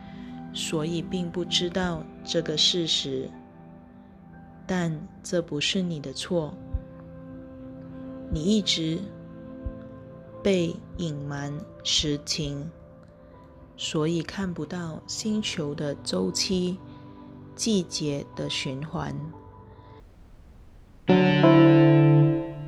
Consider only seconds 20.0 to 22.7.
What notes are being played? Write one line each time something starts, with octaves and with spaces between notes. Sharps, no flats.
D3 F#3 D4
E4 C5